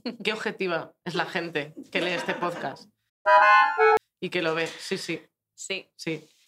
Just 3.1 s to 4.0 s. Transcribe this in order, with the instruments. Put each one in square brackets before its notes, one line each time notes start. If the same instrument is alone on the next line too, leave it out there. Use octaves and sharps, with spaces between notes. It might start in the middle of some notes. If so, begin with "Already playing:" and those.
[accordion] D#5 G#5 B5 F6 G6
G#5 A5 C6 F#6
F6
A4 F#5 G#5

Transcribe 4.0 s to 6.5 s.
y que lo ve. Sí, sí, Sí. sí.